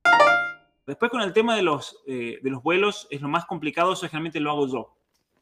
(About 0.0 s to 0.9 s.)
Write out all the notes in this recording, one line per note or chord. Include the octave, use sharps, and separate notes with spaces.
F5
A#5
D5
F5